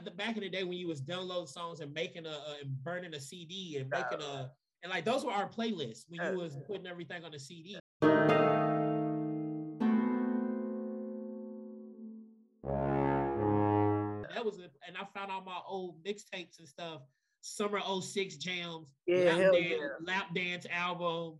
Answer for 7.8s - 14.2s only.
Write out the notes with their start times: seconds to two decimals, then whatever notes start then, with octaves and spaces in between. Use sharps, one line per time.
8.02 D#3 A3 D#4
8.29 A4 D#5 F5
9.80 A3 B3 C4 F#4 C5
12.64 C#2
13.36 G#2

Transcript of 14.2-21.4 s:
That was a, and I found all my old mixtapes and stuff summer 06 jams, yeah, lap, dance, yeah. lap dance album.